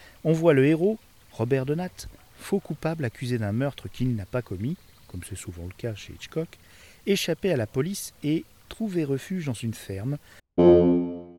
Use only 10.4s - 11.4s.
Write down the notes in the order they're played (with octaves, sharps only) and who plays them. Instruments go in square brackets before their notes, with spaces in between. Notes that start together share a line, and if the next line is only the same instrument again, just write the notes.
[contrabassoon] F2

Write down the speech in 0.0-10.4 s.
on voit le héros, Robert Donat, faux coupable accusé d'un meurtre qu'il n'a pas commis, comme c'est souvent le cas chez Hitchcock, échapper à la police et trouver refuge dans une ferme